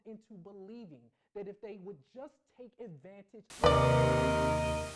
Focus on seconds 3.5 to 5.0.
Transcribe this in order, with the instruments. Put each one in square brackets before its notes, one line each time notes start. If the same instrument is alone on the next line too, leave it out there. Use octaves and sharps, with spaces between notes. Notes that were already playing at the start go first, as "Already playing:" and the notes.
[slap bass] D#2 [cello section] C3 [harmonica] A#4 D#5 [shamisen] B4 D5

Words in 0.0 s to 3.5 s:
into believing that if they would just take advantage